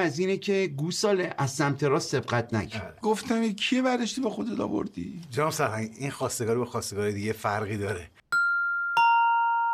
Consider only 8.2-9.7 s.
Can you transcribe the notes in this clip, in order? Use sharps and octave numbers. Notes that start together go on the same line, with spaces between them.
F6
A#5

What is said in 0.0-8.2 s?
از اینه که گوساله از سمت راست سبقت نگیر. گفتم این کیه برداشتی با خودت آوردی؟ جناب سرهنگ این خواستگاری با خواستگاری دیگه فرقی داره.